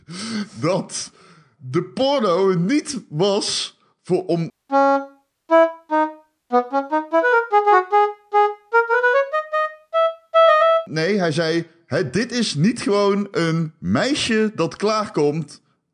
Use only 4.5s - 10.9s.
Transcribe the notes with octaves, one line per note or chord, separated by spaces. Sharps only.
C#4
E4
D#4
B3
C#4
D#4
E4
B4
A#4
G#4
G#4
F#4
G#4
G#4
A#4
A#4
B4
B4
C#5
D#5
D#5
E5
E5
D#5
E5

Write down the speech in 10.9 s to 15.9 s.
Nee, hij zei... Hè, dit is niet gewoon een meisje dat klaarkomt...